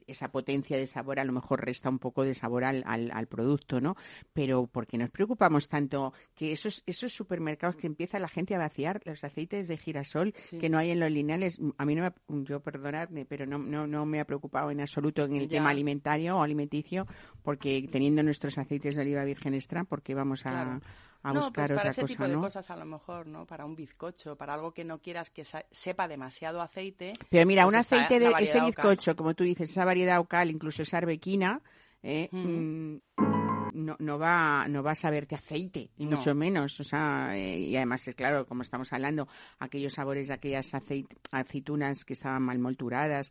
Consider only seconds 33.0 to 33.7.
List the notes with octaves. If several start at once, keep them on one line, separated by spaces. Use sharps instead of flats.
G#2 E3 A3 C#4 C6
B5
C6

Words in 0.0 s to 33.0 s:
esa potencia de sabor a lo mejor resta un poco de sabor al, al, al producto, ¿no? Pero ¿por qué nos preocupamos tanto que esos, esos supermercados que empieza la gente a vaciar los aceites de girasol Sí. que no hay en los lineales? A mí no me, yo perdonadme, pero no, no, no me ha preocupado en absoluto en el Ya. tema alimentario o alimenticio, porque teniendo nuestros aceites de oliva virgen extra, porque vamos a, Claro. a no, buscar pues para otra ese cosa, tipo de ¿no? cosas a lo mejor, ¿no? Para un bizcocho, para algo que no quieras que sepa demasiado aceite. Pero mira, pues un aceite de ese bizcocho, como tú dices, esa variedad ocal, incluso esa arbequina, eh, mm,